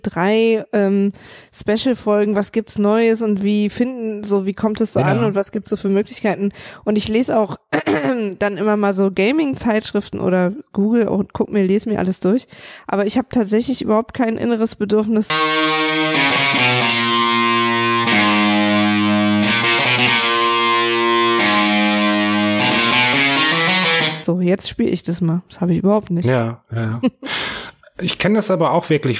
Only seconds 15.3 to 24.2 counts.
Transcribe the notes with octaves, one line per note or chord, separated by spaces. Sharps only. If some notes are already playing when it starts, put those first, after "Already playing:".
Already playing: D#3
C#3
B2
C#3
C#3
B2
A#2
A#2
G#2
A#2
A#2
C#3
B2
B2
A#2
G#2
B2
A#2
B2
C#3
D#3
E3
F#3
E3
D#3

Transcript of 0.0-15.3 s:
E3 ähm, Special-Folgen, was gibt's Neues und wie finden, so wie kommt es so ja. an und was gibt's so für Möglichkeiten. Und ich lese auch dann immer mal so Gaming-Zeitschriften oder Google und guck mir, lese mir alles durch. Aber ich habe tatsächlich überhaupt kein inneres Bedürfnis,